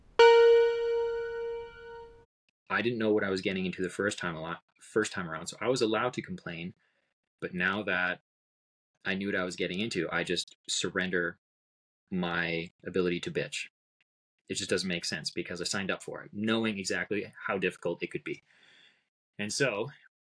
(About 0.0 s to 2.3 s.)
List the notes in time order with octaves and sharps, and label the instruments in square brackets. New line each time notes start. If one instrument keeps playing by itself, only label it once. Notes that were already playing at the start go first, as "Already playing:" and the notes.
[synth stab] A#4 F#6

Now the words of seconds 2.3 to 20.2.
I didn't know what I was getting into the first time a lot, first time around. So I was allowed to complain, but now that I knew what I was getting into, I just surrender my ability to bitch. It just doesn't make sense because I signed up for it, knowing exactly how difficult it could be. And so